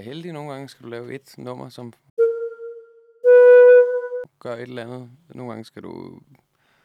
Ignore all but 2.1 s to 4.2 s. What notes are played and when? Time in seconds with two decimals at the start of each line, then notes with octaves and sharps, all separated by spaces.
2.18 A#4
3.24 B4